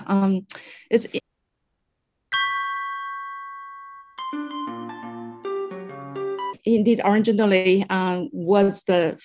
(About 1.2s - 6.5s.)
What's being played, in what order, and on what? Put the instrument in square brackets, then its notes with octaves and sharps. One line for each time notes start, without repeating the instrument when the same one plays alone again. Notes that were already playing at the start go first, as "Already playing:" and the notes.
[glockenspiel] C#6 G6 B6
[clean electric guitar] C6
D4
C6
A#2
A5
A#2
G4
F#3
C#3
G4
B5